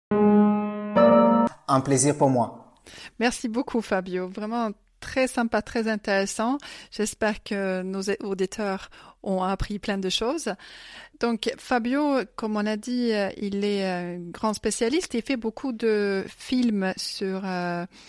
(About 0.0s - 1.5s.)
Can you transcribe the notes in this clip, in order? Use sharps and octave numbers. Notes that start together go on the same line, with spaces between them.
G#3
A#3 D5 E6